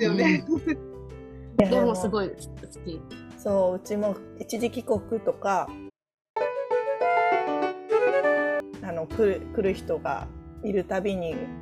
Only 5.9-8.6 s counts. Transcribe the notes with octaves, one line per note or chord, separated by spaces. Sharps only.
A4
B4 D5
C#5
A4 B4
C#5
B4 F5
A4
F#4
D4
F#4
G#4 A4
B4
F#4
C#5
D4 D5
D4